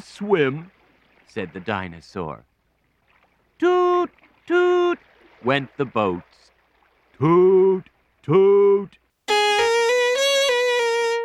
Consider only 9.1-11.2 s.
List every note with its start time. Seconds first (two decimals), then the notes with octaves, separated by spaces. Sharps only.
9.28 G#4
9.59 A#4
9.89 B4
10.18 C#5
10.48 B4
10.79 A#4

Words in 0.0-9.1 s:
swim, said the dinosaur. Toot, toot, went the boats. Toot, toot,